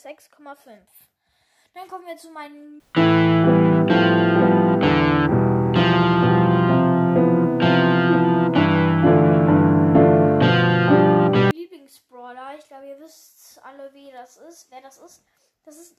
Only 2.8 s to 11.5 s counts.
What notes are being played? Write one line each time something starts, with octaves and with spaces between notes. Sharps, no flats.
A2 E3
G3 B3
A2 F3
G3
B3
E2 D3
B2 G3
E2 F3
B2 G3
C3
E3 B3
C3 F3
E3 B3
G2 E3
D3 A3 D4 F4
G2
D3 A3 D4 F4
B2 F3
G3 D4 G4
B2 G3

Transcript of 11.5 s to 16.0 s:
Lieblingsbrawler. Ich glaube, ihr wisst alle, wie das ist, wer das ist. Das ist